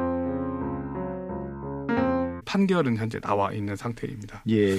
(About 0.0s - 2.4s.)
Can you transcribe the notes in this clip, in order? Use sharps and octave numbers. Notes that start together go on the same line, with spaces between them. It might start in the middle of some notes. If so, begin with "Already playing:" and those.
Already playing: F2 F3 C4
C#3
C#2
F#3
C#2
C#3
A#3
F2 C4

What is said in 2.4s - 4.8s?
판결은 현재 나와 있는 상태입니다. 예.